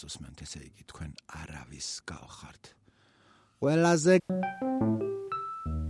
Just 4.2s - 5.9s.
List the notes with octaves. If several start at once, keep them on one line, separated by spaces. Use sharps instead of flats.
F#3
G5
C4
A2
G4
E6
D#2